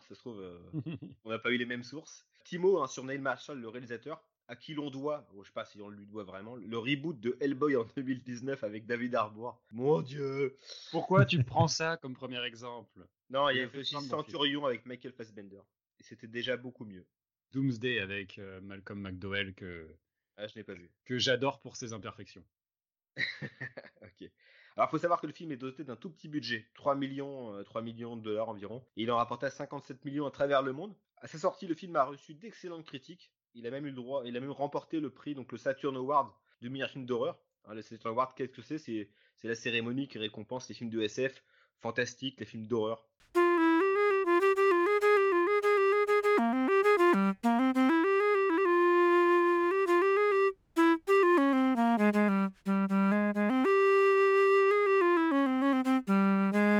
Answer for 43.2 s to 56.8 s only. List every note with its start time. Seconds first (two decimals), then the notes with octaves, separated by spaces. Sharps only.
43.35 F4
43.58 E4
43.81 G4
43.96 G#4
44.11 G4
44.25 F4
44.41 G4
44.56 G4
44.71 F4
44.86 G#4
45.01 G#4
45.17 G4
45.32 F4
45.47 G#4
45.63 G#4
45.77 G4
45.92 G#4
46.07 G#4
46.23 G#4
46.38 A#3
46.53 C4
46.68 G4
46.84 G#4
46.98 F4
47.14 G3
47.44 A#3
47.59 C4
47.75 C4
47.89 E4
48.04 G4
48.20 G#4
48.35 G4
48.50 E4
48.58 G4
48.65 F4
49.71 G4
49.87 F4
50.02 G4
50.17 G#4
50.32 G4
50.77 E4
51.08 G4
51.23 F4
51.38 C#4
51.53 C4
51.76 A#3
51.98 G#3
52.13 G#3
52.29 G3
52.66 G3
52.89 G3
53.12 G#3
53.35 G#3
53.50 C4
53.65 G4
54.71 G#4
54.86 G4
55.01 F4
55.17 E4
55.31 C#4
55.46 C4
55.62 C#4
55.73 C4
55.85 C4
56.07 G3
56.53 G#3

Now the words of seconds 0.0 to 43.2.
Ça se trouve, euh, on n'a pas eu les mêmes sources. Petit mot hein, sur Neil Marshall, le réalisateur, à qui l'on doit, oh, je sais pas si on lui doit vraiment, le reboot de Hellboy en 2019 avec David Harbour. Mon Dieu. Pourquoi tu prends ça comme premier exemple? Non, il y Il a a fait aussi Centurion avec Michael Fassbender. Et c'était déjà beaucoup mieux. Doomsday avec euh, Malcolm McDowell que, Ah, je n'ai pas vu. que j'adore pour ses imperfections. ok. Alors, faut savoir que le film est doté d'un tout petit budget, 3 millions, euh, 3 millions de dollars environ. Et il en rapporta 57 millions à travers le monde. À sa sortie, le film a reçu d'excellentes critiques. Il a même eu le droit, il a même remporté le prix, donc le Saturn Award du meilleur film d'horreur. Hein, le Saturn Award, qu'est-ce que c'est? C'est la cérémonie qui récompense les films de SF fantastiques, les films d'horreur.